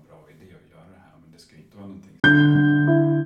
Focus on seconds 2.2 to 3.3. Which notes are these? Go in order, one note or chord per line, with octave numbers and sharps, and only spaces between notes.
D3 G6
D3
E4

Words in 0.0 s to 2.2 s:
en bra idé att göra det här det ska inte vara någonting